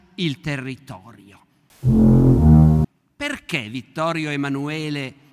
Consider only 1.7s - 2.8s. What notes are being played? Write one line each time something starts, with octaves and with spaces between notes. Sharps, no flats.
F1
D#2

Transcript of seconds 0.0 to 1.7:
il territorio.